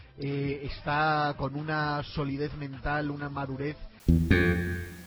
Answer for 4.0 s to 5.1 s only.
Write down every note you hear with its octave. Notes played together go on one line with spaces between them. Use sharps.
E2
F2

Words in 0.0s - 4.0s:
eh, está con una solidez mental, una madurez